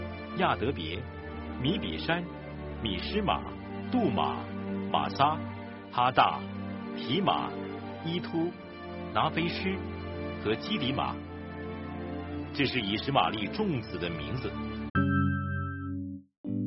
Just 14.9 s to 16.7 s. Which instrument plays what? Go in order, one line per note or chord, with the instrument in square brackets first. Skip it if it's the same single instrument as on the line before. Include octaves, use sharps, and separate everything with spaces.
[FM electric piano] F#2 C#3 G3 C#4 E6 G6
A2 G3 B3 D4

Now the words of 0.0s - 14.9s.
亚德别、米比山、米施玛、杜玛、玛撒、哈大、提马、伊突、拿菲施和基里马。这是以实玛利众子的名字，